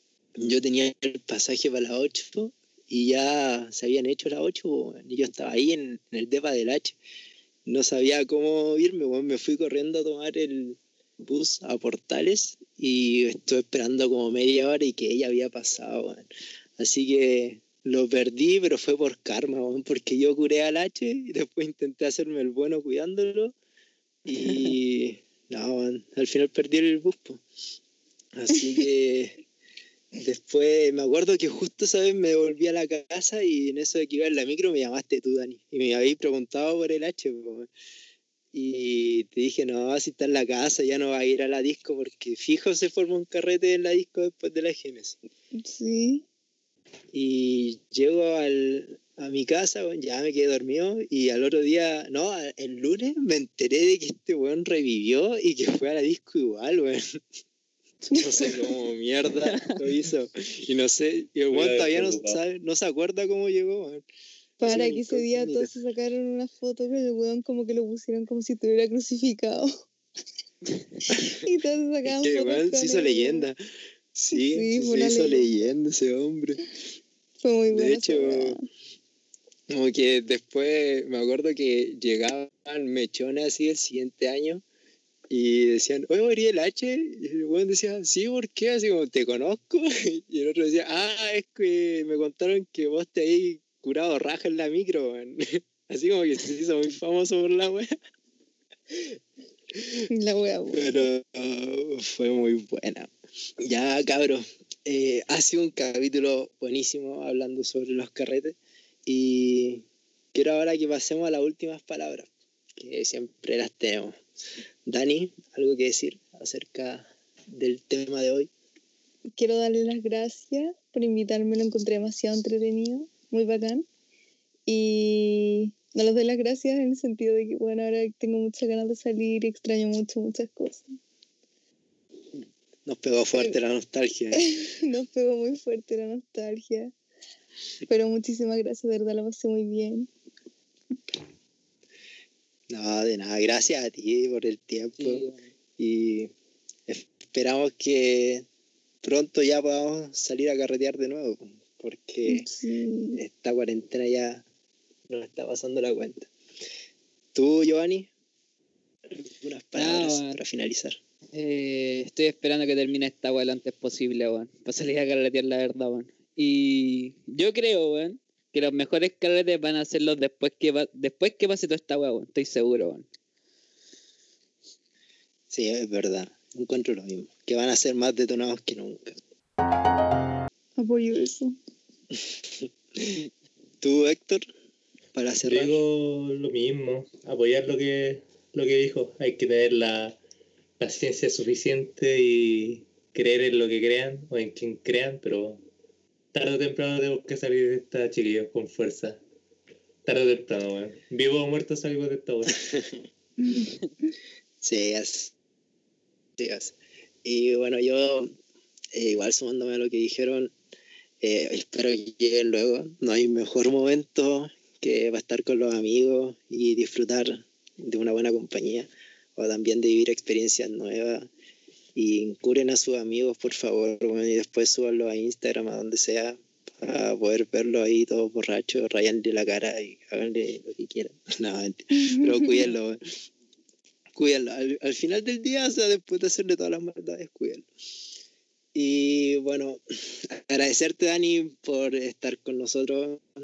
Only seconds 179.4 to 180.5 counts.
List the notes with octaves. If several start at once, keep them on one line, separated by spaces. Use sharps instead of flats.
F2 F#5 A#5
F5 G#5
F2 F#5 A#5
D#5
C3 F5